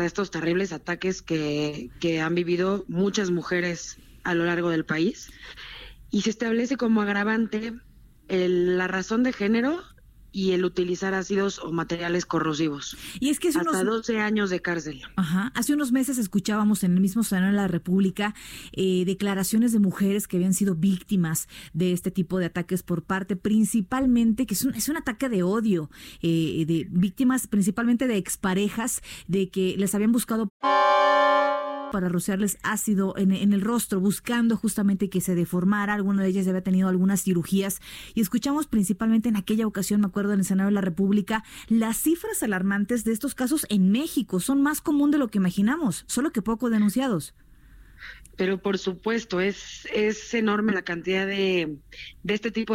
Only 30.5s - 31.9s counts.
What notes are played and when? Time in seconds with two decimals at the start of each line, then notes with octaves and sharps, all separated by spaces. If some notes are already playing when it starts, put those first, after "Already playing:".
30.64 C#4 G4 D5 C6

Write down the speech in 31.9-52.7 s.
para rociarles ácido en, en el rostro, buscando justamente que se deformara. Alguna de ellas había tenido algunas cirugías. Y escuchamos principalmente en aquella ocasión, me acuerdo, en el Senado de la República, las cifras alarmantes de estos casos en México son más común de lo que imaginamos, solo que poco denunciados. Pero por supuesto, es, es enorme la cantidad de, de este tipo